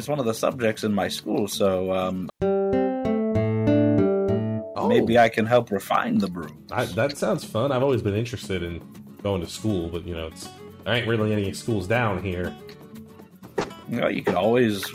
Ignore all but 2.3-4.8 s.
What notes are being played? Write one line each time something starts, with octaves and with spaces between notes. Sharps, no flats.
G3
C4
A3
A2
D4
G3
A2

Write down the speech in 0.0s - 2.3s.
is one of the subjects in my school. So um,